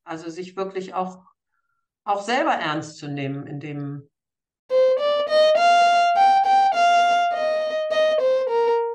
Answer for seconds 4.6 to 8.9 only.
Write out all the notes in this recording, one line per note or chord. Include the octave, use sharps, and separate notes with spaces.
C5
D5
D#5
F5
G5
G5
F5
D#5
D#5
C5
A#4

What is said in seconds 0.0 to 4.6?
Also sich wirklich auch, auch selber ernst zu nehmen, in dem